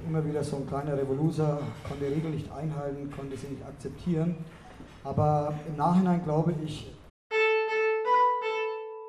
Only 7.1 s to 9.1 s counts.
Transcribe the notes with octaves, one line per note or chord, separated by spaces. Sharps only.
A4
A4
B4
A4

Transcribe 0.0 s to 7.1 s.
Immer wieder so ein kleiner Revoluzer, konnte die Regel nicht einhalten, konnte sie nicht akzeptieren. Aber im Nachhinein glaube ich,